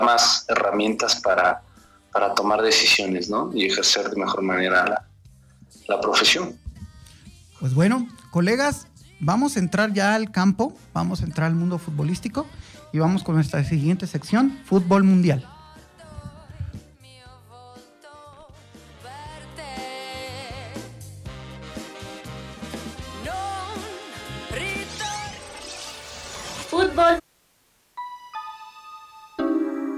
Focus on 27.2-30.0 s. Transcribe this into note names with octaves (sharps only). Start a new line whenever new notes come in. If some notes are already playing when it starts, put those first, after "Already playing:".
B5
A5 D#6
C#4 D#4 E4 G4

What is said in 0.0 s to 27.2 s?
más herramientas para, para tomar decisiones, ¿no? Y ejercer de mejor manera la, la profesión. Pues bueno, colegas, vamos a entrar ya al campo, vamos a entrar al mundo futbolístico y vamos con nuestra siguiente sección, fútbol mundial. Fútbol